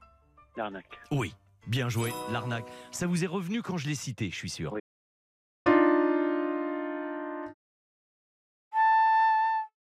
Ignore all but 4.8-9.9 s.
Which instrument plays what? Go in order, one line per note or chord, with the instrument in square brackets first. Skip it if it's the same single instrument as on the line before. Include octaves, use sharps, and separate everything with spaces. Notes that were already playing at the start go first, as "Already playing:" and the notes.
[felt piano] D4 D#4 F4
[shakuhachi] A5